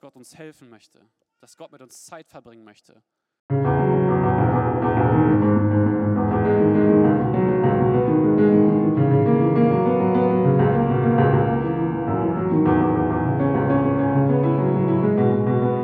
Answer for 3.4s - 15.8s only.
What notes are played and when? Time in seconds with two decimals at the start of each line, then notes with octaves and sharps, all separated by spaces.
3.50 C#3
3.65 E2
3.79 F#3
3.94 F#3
4.08 E2
4.23 E2
4.38 E1
4.53 E2
4.68 E1
4.82 E2
4.97 E1
5.12 D#3
5.27 G#2
5.42 G#2
5.56 G#2
5.71 G#2
5.86 G#2
6.01 G#2
6.16 E2
6.31 E2
6.45 G#3
6.60 D#3
6.75 G#3
6.89 D#3
7.04 C#2
7.19 B2
7.34 F#3
7.48 F#3
7.64 C#2
7.79 B2
7.94 B3
8.08 D#3
8.23 G#3
8.38 G#3
8.52 D#3
8.67 D#3
8.81 E3
8.97 C#3
9.11 C#3
9.26 A#3
9.41 E3
9.56 A#3
9.70 F#3
9.86 B3
10.00 F#3
10.14 B3
10.30 F#3
10.44 C#3
10.59 C#2
10.74 A#3
10.89 B2
11.03 A#3
11.18 C#2
11.33 C#2
11.48 A#3
11.63 E3
11.77 E3
11.92 E3
12.07 F#2
12.22 E3
12.37 F#3
12.51 D#3
12.66 E2
12.80 E2
12.96 E2
13.10 E2
13.25 C#3
13.40 C#4
13.54 C#2
13.70 C#4
13.85 C#4
13.99 C#4
14.14 C#3
14.29 B3
14.43 E4
14.58 F#3
14.74 F#3
14.88 E4
15.02 G#3
15.18 B2
15.32 B2
15.46 B2
15.62 B3